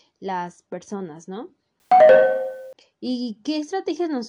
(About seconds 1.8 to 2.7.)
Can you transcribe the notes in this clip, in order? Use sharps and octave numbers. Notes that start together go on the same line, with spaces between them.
F#5
D#5
C5